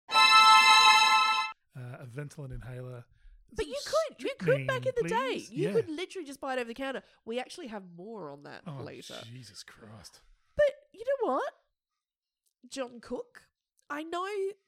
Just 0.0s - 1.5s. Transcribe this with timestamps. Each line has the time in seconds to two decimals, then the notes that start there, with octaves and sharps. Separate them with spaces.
0.13 A5 C6 E6